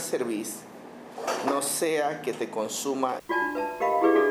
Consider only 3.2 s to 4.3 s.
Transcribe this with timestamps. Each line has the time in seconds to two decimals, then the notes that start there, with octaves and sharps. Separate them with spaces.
3.29 F4 F#4 D5 G#5 A5
3.42 D4
3.55 B4 E5 A5
3.80 G4 A#4 D#5 F5 B5
4.01 E4 G4 G#4 B4 D5 E5
4.15 D4 F#4 G#4 A4 D5 E5